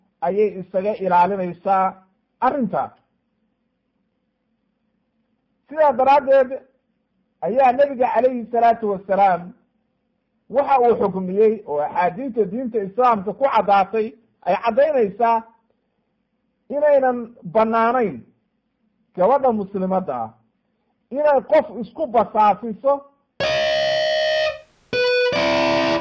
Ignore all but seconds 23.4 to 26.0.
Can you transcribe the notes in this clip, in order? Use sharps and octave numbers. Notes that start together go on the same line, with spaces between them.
C#5 D#5
B4
E4 D5